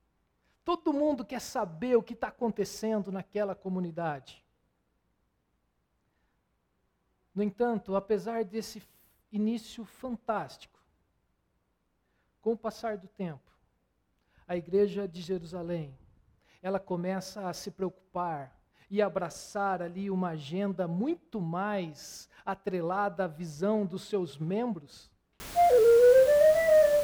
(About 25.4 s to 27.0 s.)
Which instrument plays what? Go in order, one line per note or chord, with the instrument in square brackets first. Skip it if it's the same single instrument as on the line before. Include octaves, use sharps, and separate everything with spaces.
[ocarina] F5
B4
A4
A#4
B4
C5
D5
D#5
E5
D#5
D5